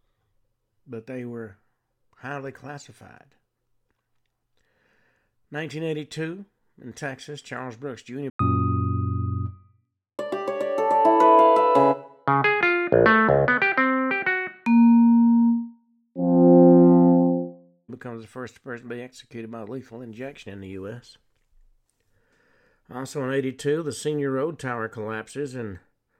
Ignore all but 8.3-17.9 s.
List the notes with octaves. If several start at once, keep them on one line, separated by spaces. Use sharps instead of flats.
F#2 A#2 D#6
D5
G4
C#5
D5
A4
D5
E4
B4
F5
E5
C#3
C#3
G#4
F4
A#1
A3
C#2
B3
G4
C4
G4
F#4
A#3
F3 C4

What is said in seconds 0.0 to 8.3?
but they were highly classified. 1982, in Texas, Charles Brooks Jr.